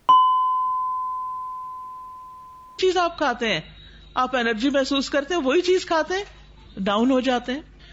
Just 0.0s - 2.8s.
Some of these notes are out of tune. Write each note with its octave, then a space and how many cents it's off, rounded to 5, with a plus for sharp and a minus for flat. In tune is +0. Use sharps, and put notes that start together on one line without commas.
C6 -45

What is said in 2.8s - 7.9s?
چیز آپ کھاتے ہیں آپ انرجی محسوس کرتے ہیں وہی چیز کھاتے ہیں ڈاؤن ہو جاتے ہیں